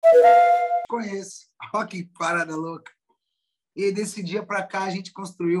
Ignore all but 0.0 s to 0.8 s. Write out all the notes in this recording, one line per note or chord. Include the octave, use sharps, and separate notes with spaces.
E5
B4
F5